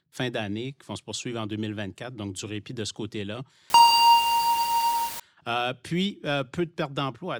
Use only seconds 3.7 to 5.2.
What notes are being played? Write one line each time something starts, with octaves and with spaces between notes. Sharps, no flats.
A#5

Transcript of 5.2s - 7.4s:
Euh, puis, euh, peu de pertes d'emploi.